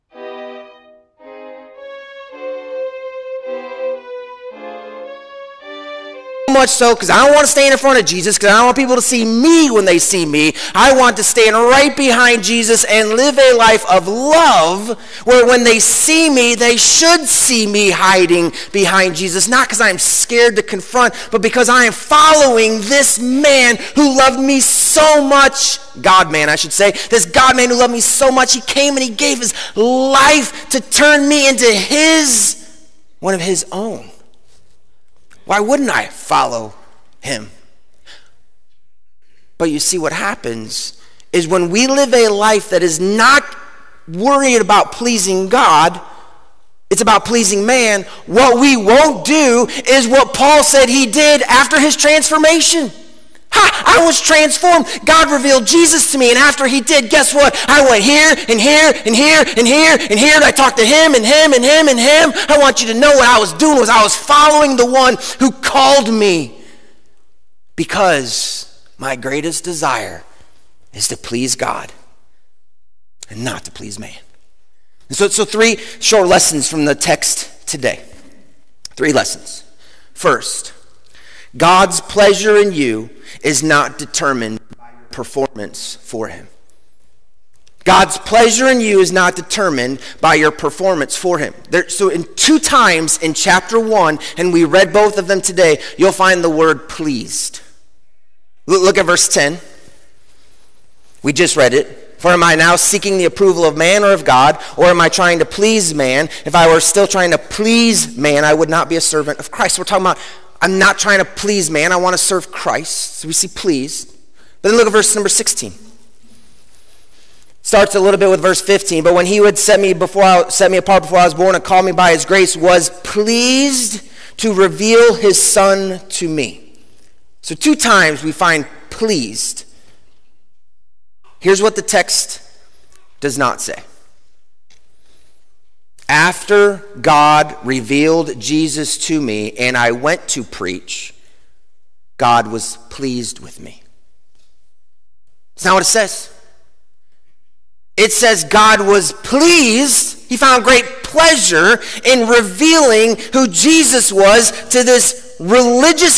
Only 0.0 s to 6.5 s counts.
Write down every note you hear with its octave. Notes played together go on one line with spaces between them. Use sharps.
B3 E4 G4 D#5
C4 D#4 G#4
C#5
D4 F#4 A4 C5
B3 E4 G4 C5
B4
A3 D4 F4 G#4 C5
C#5
D4 G4 D5
C5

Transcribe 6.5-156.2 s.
much so because I don't want to stand in front of Jesus because I don't want people to see me when they see me. I want to stand right behind Jesus and live a life of love where when they see me, they should see me hiding behind Jesus. Not because I'm scared to confront, but because I am following this man who loved me so much. God man, I should say. This God man who loved me so much, he came and he gave his life to turn me into his, one of his own. Why wouldn't I follow him? But you see, what happens is when we live a life that is not worried about pleasing God, it's about pleasing man. What we won't do is what Paul said he did after his transformation. Ha! I was transformed. God revealed Jesus to me, and after he did, guess what? I went here and here and here and here and here, and I talked to him and him and him and him. I want you to know what I was doing was I was following the one who called me because my greatest desire is to please God and not to please man. And so, so three short lessons from the text today. Three lessons. First, God's pleasure in you is not determined by your performance for Him. God's pleasure in you is not determined by your performance for Him. There, so, in two times in chapter one, and we read both of them today, you'll find the word pleased. Look at verse 10. We just read it. For am I now seeking the approval of man or of God, or am I trying to please man? If I were still trying to please man, I would not be a servant of Christ. We're talking about I'm not trying to please man, I want to serve Christ. So we see pleased. But then look at verse number 16. Starts a little bit with verse 15. But when he would set me before I, set me apart before I was born and call me by his grace, was pleased to reveal his son to me. So two times we find pleased. Here's what the text does not say. After God revealed Jesus to me and I went to preach, God was pleased with me. That's not what it says. It says God was pleased. He found great pleasure in revealing who Jesus was to this religious